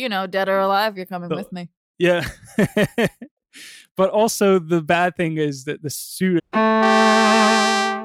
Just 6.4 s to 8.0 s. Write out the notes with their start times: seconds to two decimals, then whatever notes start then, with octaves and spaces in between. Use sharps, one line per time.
6.53 A3
6.83 G4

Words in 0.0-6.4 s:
you know, dead or alive, you're coming with me. yeah. But also the bad thing is that the suit